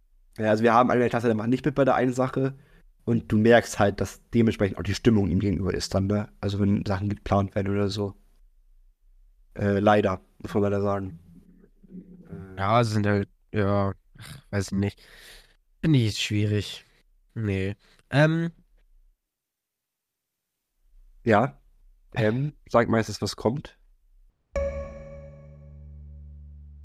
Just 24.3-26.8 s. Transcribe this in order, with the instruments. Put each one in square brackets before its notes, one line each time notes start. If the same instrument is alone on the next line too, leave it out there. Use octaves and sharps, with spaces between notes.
[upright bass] D2 [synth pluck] C#5